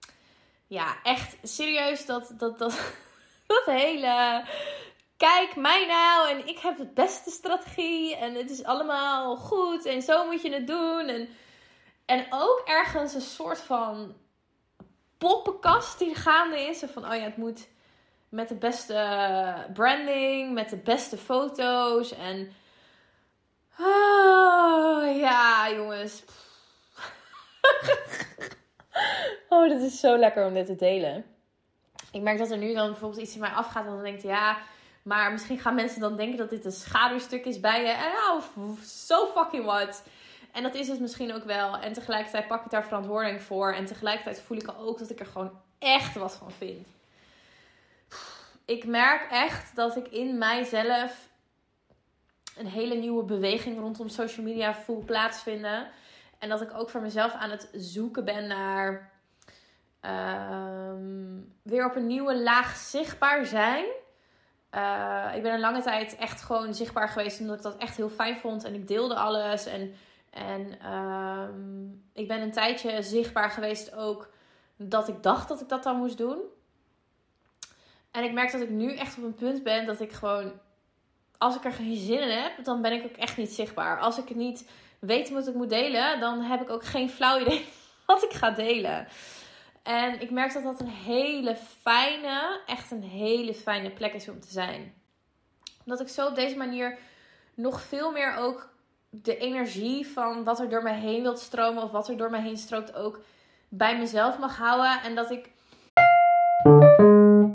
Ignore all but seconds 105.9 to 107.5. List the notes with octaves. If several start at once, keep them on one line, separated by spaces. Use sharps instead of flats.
F5
D3
D5
G#3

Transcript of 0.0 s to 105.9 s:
Ja, echt serieus, dat, dat, dat, dat hele kijk mij nou en ik heb de beste strategie en het is allemaal goed en zo moet je het doen. En, en ook ergens een soort van poppenkast die gaande is. Van, oh ja, het moet met de beste branding, met de beste foto's en... Oh, ja, jongens. oh, dit is zo lekker om dit te delen. Ik merk dat er nu dan bijvoorbeeld iets in mij afgaat en dan denkt, ja, maar misschien gaan mensen dan denken dat dit een schaduwstuk is bij je. En so fucking what. En dat is het misschien ook wel. En tegelijkertijd pak ik daar verantwoording voor. En tegelijkertijd voel ik ook dat ik er gewoon echt wat van vind. Ik merk echt dat ik in mijzelf een hele nieuwe beweging rondom social media voel plaatsvinden. En dat ik ook voor mezelf aan het zoeken ben naar uh, weer op een nieuwe laag zichtbaar zijn. Uh, ik ben een lange tijd echt gewoon zichtbaar geweest omdat ik dat echt heel fijn vond. En ik deelde alles. En, en um, ik ben een tijdje zichtbaar geweest ook dat ik dacht dat ik dat dan moest doen. En ik merk dat ik nu echt op een punt ben dat ik gewoon, als ik er geen zin in heb, dan ben ik ook echt niet zichtbaar. Als ik het niet weet wat ik moet delen, dan heb ik ook geen flauw idee wat ik ga delen. En ik merk dat dat een hele fijne, echt een hele fijne plek is om te zijn. Omdat ik zo op deze manier nog veel meer ook de energie van wat er door mij heen wilt stromen of wat er door mij heen stroomt ook bij mezelf mag houden. En dat ik